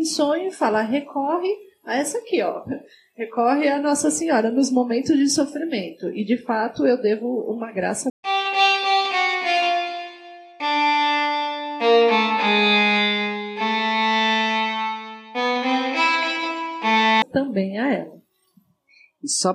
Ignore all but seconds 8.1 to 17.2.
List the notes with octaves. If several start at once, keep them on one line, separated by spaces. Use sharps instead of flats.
G4
G4
G4
F#4
F4
D4
A#3
A3
G#3
A3
B3
C4
E4
E4
A3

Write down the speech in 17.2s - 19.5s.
também a ela. E só